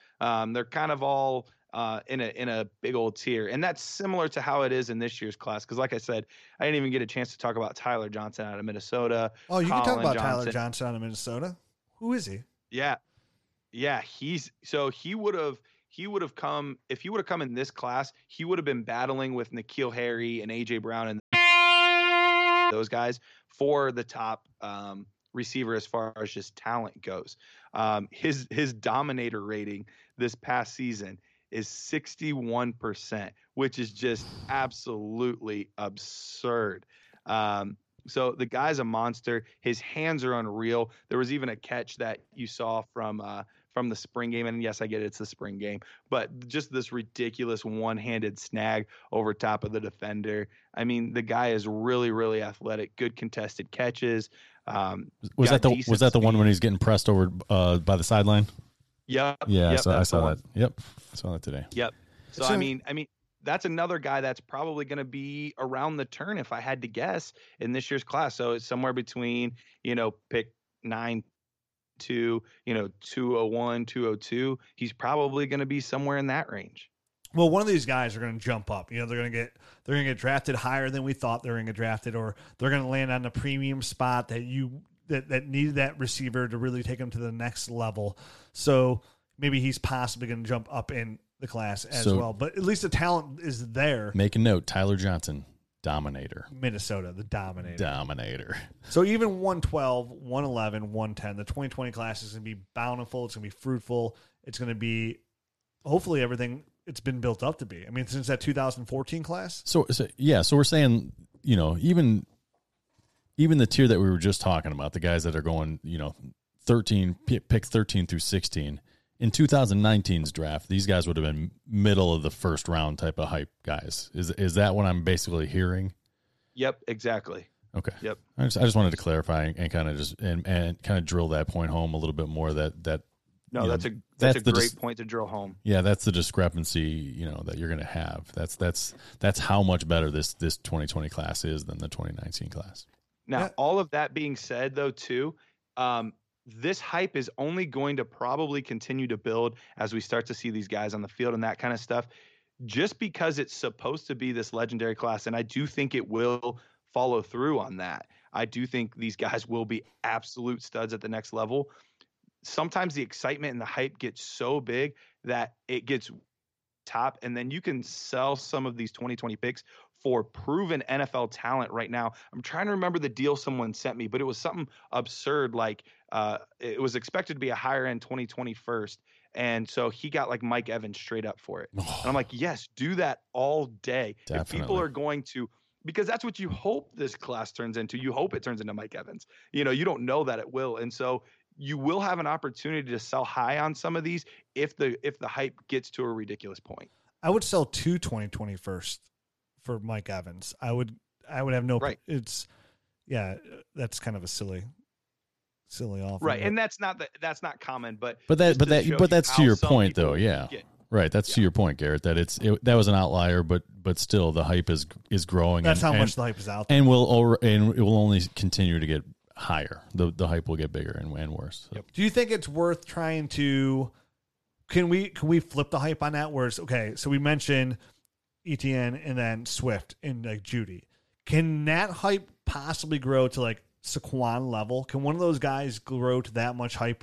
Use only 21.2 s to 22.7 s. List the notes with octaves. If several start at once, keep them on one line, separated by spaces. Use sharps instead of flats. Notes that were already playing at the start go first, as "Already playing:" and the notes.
F4